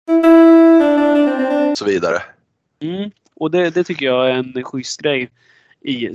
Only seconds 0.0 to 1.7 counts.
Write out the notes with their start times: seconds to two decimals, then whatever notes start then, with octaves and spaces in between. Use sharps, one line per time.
0.08 E4
0.23 E4
0.80 D4
0.97 D4
1.15 D4
1.27 C4
1.38 C4
1.50 D4